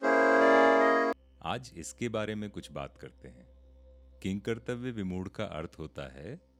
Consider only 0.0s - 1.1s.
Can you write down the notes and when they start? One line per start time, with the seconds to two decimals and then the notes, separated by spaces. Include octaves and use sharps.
0.02 A#3 C#4 E4 G#4 C5
0.41 D5
0.80 D#5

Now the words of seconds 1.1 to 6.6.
आज इसके बारे में कुछ बात करते हैं। किंग कर्तव्य विमूढ़ का अर्थ होता है,